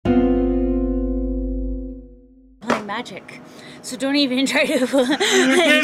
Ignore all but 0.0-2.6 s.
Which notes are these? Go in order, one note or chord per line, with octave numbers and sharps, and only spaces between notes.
G1 B3 C4 F4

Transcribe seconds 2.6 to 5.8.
playing Magic. So don't even try to. You're